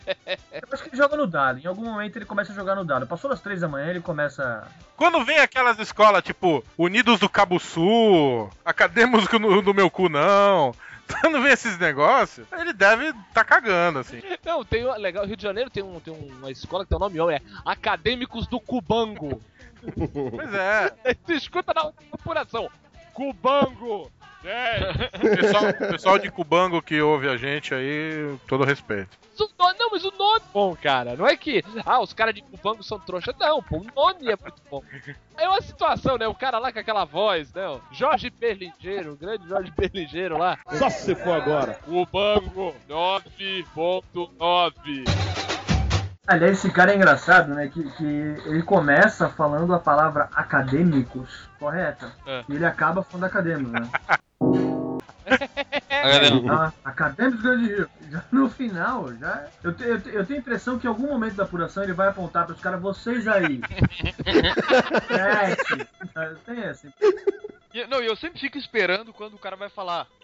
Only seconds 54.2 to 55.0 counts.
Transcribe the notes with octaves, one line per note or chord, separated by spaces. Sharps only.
F2 C3 D#3 F#3